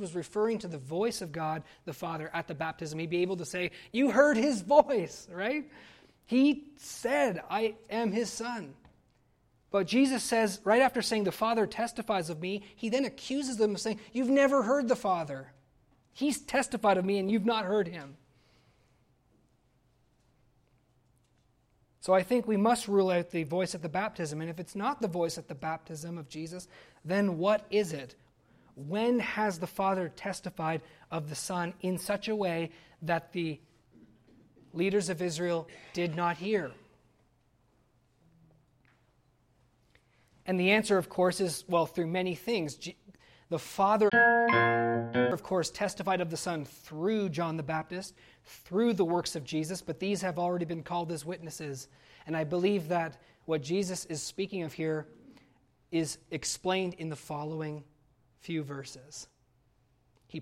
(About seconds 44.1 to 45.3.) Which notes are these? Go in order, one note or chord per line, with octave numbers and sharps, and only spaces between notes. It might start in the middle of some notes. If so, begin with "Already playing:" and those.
A#3
A#2 C6
B2